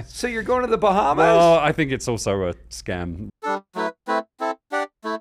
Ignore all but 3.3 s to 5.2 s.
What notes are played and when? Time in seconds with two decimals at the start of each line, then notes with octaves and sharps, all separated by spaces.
3.43 G3 D4 A4
3.75 F#3 A3 E4 B4
4.08 A3 C4 E4 B4
4.40 C4 E4 A4
4.72 D4 G4 D5 F#5
5.04 A3 E4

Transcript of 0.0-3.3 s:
So you're going to the Bahamas? Well, I think it's also a scam.